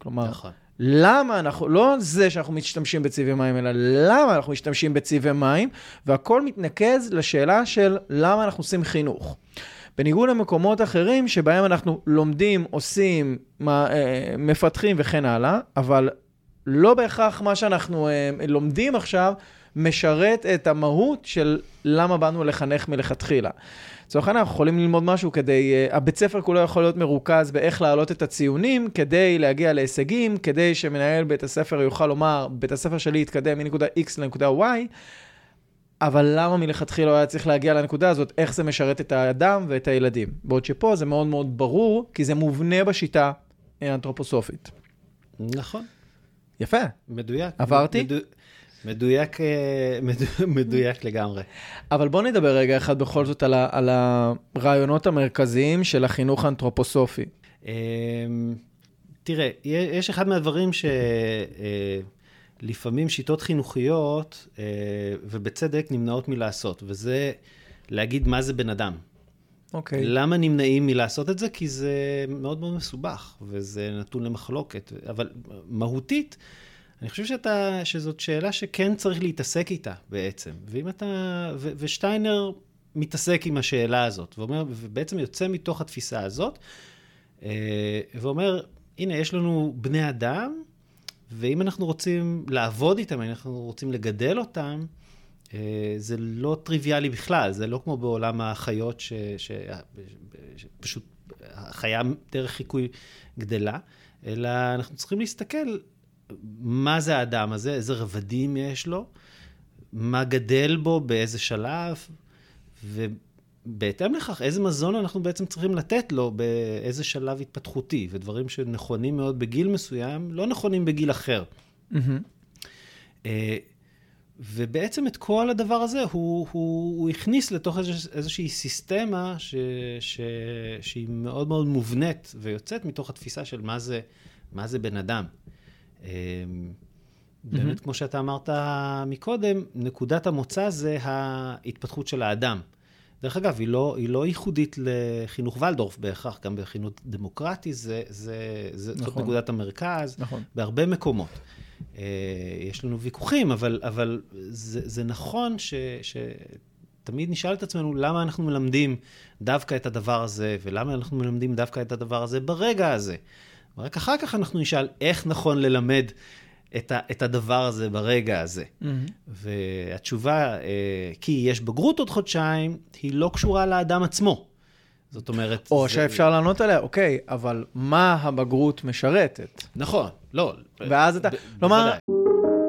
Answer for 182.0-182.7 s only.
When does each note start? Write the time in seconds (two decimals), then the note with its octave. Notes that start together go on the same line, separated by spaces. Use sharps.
182.08 G3
182.26 G#4
182.43 D#4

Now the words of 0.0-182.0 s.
כלומר, נכון. למה אנחנו, לא זה שאנחנו משתמשים בצבעי מים, אלא למה אנחנו משתמשים בצבעי מים, והכל מתנקז לשאלה של למה אנחנו עושים חינוך. בניגוד למקומות אחרים שבהם אנחנו לומדים, עושים, אה, מפתחים וכן הלאה, אבל לא בהכרח מה שאנחנו אה, לומדים עכשיו משרת את המהות של למה באנו לחנך מלכתחילה. לצורך העניין, אנחנו יכולים ללמוד משהו כדי, uh, הבית ספר כולו יכול להיות מרוכז באיך להעלות את הציונים, כדי להגיע להישגים, כדי שמנהל בית הספר יוכל לומר, בית הספר שלי יתקדם מנקודה X לנקודה Y, אבל למה מלכתחילה הוא היה צריך להגיע לנקודה הזאת, איך זה משרת את האדם ואת הילדים. בעוד שפה זה מאוד מאוד ברור, כי זה מובנה בשיטה האנתרופוסופית. נכון. יפה. מדויק. עברתי? מדו... מדויק, אה, מדויק לגמרי. אבל בוא נדבר רגע אחד בכל זאת על, ה, על הרעיונות המרכזיים של החינוך האנתרופוסופי. אמ, תראה, יש אחד מהדברים שלפעמים אה, שיטות חינוכיות, אה, ובצדק, נמנעות מלעשות, וזה להגיד מה זה בן אדם. אוקיי. Okay. למה נמנעים מלעשות את זה? כי זה מאוד מאוד מסובך, וזה נתון למחלוקת. אבל מהותית, אני חושב שאתה, שזאת שאלה שכן צריך להתעסק איתה בעצם. ואם אתה, ו, ושטיינר מתעסק עם השאלה הזאת, ואומר, ובעצם יוצא מתוך התפיסה הזאת, אה, ואומר, הנה, יש לנו בני אדם, ואם אנחנו רוצים לעבוד איתם, אם אנחנו רוצים לגדל אותם, אה, זה לא טריוויאלי בכלל, זה לא כמו בעולם החיות, שפשוט החיה דרך חיקוי גדלה, אלא אנחנו צריכים להסתכל מה זה האדם הזה, איזה רבדים יש לו, מה גדל בו, באיזה שלב, ובהתאם לכך, איזה מזון אנחנו בעצם צריכים לתת לו באיזה שלב התפתחותי, ודברים שנכונים מאוד בגיל מסוים, לא נכונים בגיל אחר. Mm-hmm. ובעצם את כל הדבר הזה הוא, הוא, הוא הכניס לתוך איזוש, איזושהי סיסטמה ש, ש, שהיא מאוד מאוד מובנית ויוצאת מתוך התפיסה של מה זה, מה זה בן אדם. אמ, באמת, כמו שאתה אמרת מקודם, נקודת המוצא זה ההתפתחות של האדם. דרך אגב, היא לא, היא לא ייחודית לחינוך ולדורף בהכרח, גם בחינוך דמוקרטי זה, זה, זה נכון. זאת נקודת המרכז, נכון. בהרבה מקומות. אה, יש לנו ויכוחים, אבל, אבל זה, זה נכון ש, שתמיד נשאל את עצמנו למה אנחנו מלמדים דווקא את הדבר הזה, ולמה אנחנו מלמדים דווקא את הדבר הזה ברגע הזה. ורק אחר כך אנחנו נשאל איך נכון ללמד את, ה, את הדבר הזה ברגע הזה. Mm-hmm. והתשובה, אה, כי יש בגרות עוד חודשיים, היא לא קשורה לאדם עצמו. זאת אומרת... או זה... שאפשר לענות עליה, אוקיי, אבל מה הבגרות משרתת? נכון, לא. ואז אתה, כלומר.